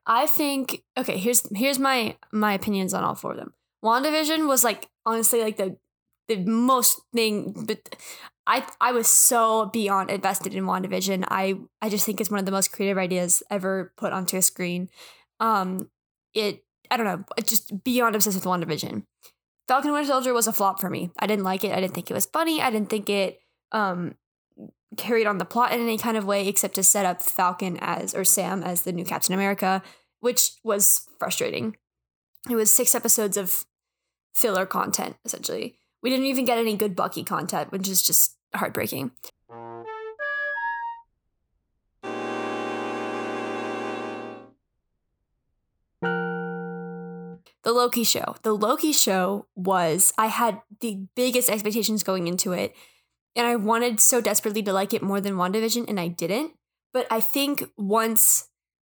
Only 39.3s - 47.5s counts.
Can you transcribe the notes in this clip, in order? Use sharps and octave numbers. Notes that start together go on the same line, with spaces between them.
A#2
A4
D5 G#6
A#5
A#2 G#3 B3 C#4 D#4 G4
F3 A#4 G5 F6 F#6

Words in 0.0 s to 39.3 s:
I think okay, here's here's my my opinions on all four of them. WandaVision was like honestly like the the most thing but I I was so beyond invested in WandaVision. I I just think it's one of the most creative ideas ever put onto a screen. Um it I don't know, just beyond obsessed with WandaVision. Falcon Winter Soldier was a flop for me. I didn't like it. I didn't think it was funny. I didn't think it um carried on the plot in any kind of way except to set up Falcon as or Sam as the new Captain America, which was frustrating. It was six episodes of filler content, essentially. We didn't even get any good Bucky content, which is just heartbreaking.